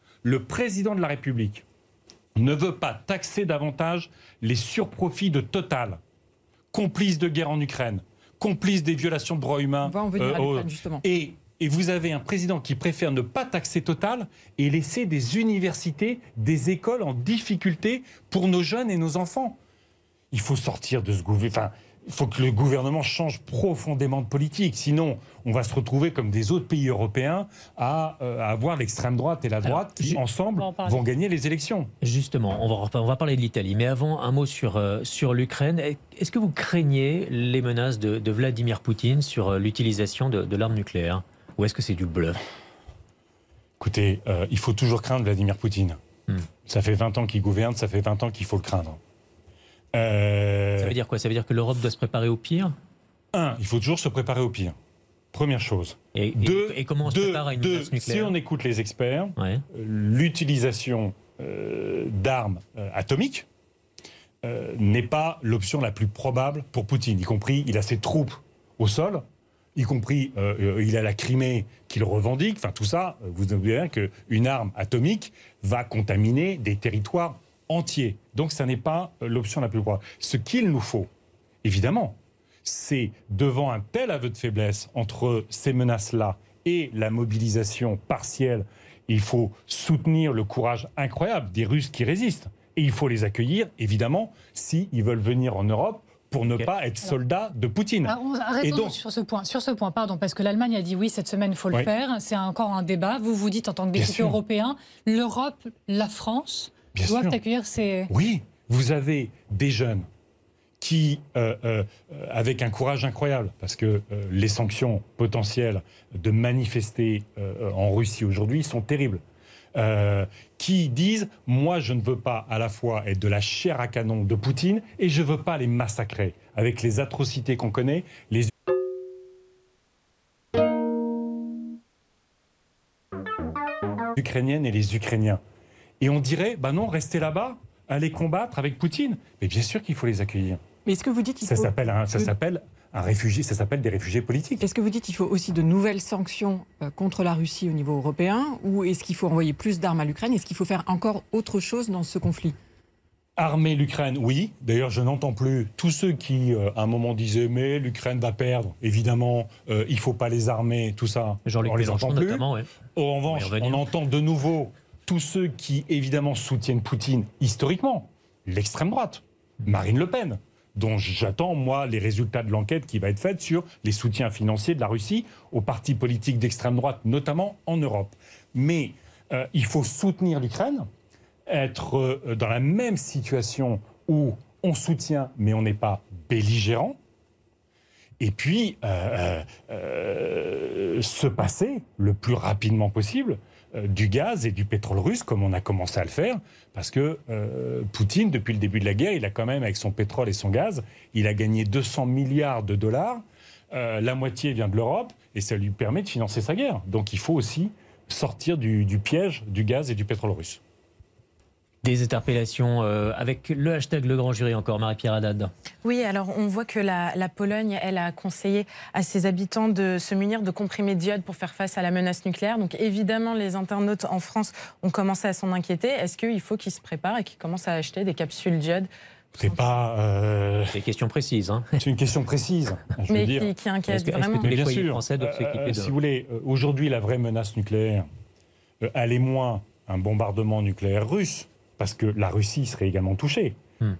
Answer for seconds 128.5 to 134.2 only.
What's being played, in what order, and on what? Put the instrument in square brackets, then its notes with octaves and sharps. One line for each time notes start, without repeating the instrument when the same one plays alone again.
[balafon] F#4 C5
[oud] A#3 D#4
[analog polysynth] G2
A4
E2
D4
D#5
G#2
A#3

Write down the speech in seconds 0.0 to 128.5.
Le président de la République ne veut pas taxer davantage les surprofits de Total, complice de guerre en Ukraine, complice des violations de droits humains. On va en venir à euh, l'Ukraine, justement. et, et vous avez un président qui préfère ne pas taxer Total et laisser des universités, des écoles en difficulté pour nos jeunes et nos enfants. Il faut sortir de ce gouvernement. Enfin, il faut que le gouvernement change profondément de politique. Sinon, on va se retrouver comme des autres pays européens à, euh, à avoir l'extrême droite et la Alors, droite qui, ju- ensemble, en vont gagner les élections. Justement, on va, on va parler de l'Italie. Mais avant, un mot sur, euh, sur l'Ukraine. Est-ce que vous craignez les menaces de, de Vladimir Poutine sur euh, l'utilisation de, de l'arme nucléaire? Ou est-ce que c'est du bluff? Écoutez, euh, il faut toujours craindre Vladimir Poutine. Hmm. Ça fait 20 ans qu'il gouverne, ça fait 20 ans qu'il faut le craindre. Euh, Ça veut dire quoi? Ça veut dire que l'Europe doit se préparer au pire? Un, il faut toujours se préparer au pire. Première chose. et, et- Deux, et comment on se deux, prépare à une deux, menace si nucléaire on écoute les experts, Ouais. euh, l'utilisation euh, d'armes euh, atomiques euh, n'est pas l'option la plus probable pour Poutine, y compris il a ses troupes au sol, y compris il a la Crimée qu'il revendique, enfin tout ça, vous savez bien qu'une arme atomique va contaminer des territoires entiers. Donc ça n'est pas euh, l'option la plus probable. Ce qu'il nous faut, évidemment, c'est devant un tel aveu de faiblesse entre ces menaces-là et la mobilisation partielle, il faut soutenir le courage incroyable des Russes qui résistent. Et il faut les accueillir, évidemment, s'ils veulent venir en Europe pour ne pas être soldats de Poutine. Ah, on- arrêtons Et donc- sur ce point, sur ce point, pardon, parce que l'Allemagne a dit oui cette semaine, il faut le Oui. faire. C'est encore un débat. Vous vous dites en tant que député européen, l'Europe, la France Bien doivent sûr. accueillir ces. Oui, vous avez des jeunes qui, euh, euh, avec un courage incroyable, parce que euh, les sanctions potentielles de manifester en Russie aujourd'hui sont terribles, qui disent moi je ne veux pas à la fois être de la chair à canon de Poutine et je veux pas les massacrer avec les atrocités qu'on connaît, les